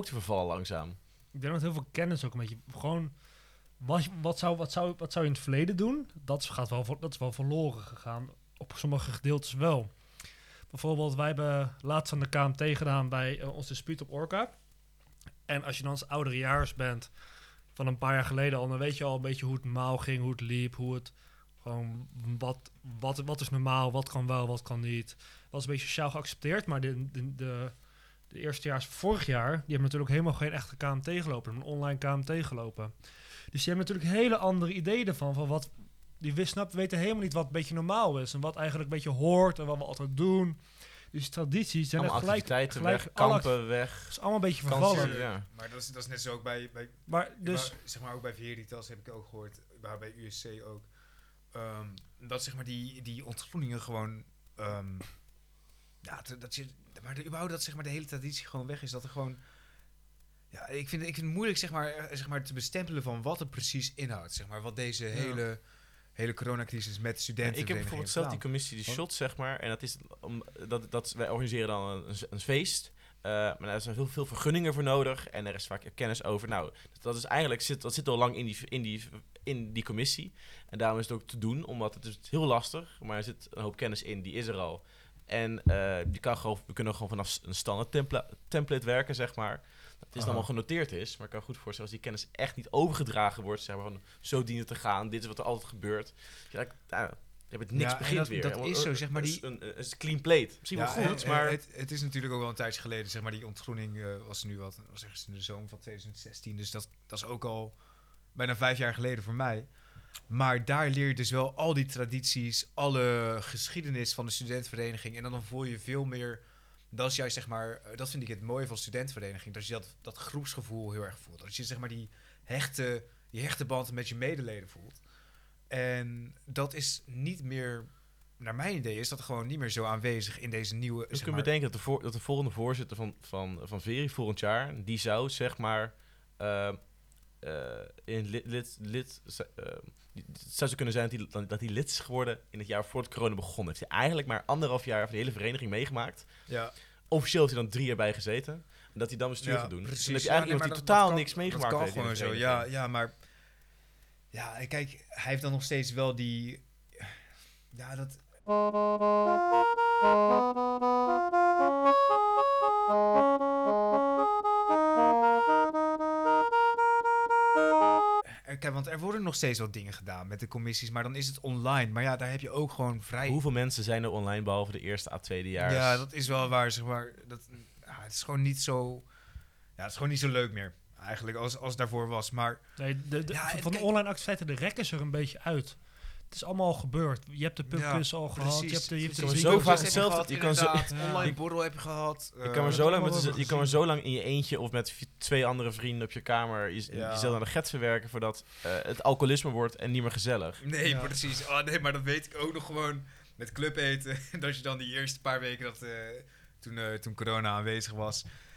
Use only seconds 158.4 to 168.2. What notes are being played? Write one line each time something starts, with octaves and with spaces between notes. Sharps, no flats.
G#3
G#3
G#3
F4
A#4
A#4
G#3
B3
B3
B3
F4
F4
C#4
C#5
G#4
C#5
G#4
G#3
C#4
C#4
G#3
C#4
G#4
G#4
D#4
A#3
A#4
D#4
D#4
D#4
A#4
A#4
A#4
A#4
A#4
D#4
G#4